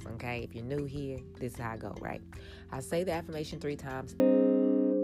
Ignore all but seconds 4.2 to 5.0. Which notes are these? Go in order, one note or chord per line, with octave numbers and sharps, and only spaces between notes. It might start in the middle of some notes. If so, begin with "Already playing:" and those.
Already playing: G3 C4 D4 D#4 G#4 C5
G#4
D4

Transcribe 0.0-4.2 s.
Okay, if you're new here, this is how I go, right? I say the affirmation three times.